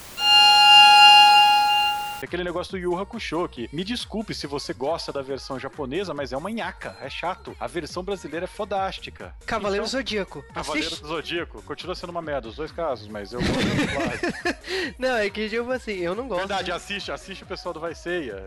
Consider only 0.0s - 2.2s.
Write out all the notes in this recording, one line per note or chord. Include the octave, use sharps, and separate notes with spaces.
G#5 F6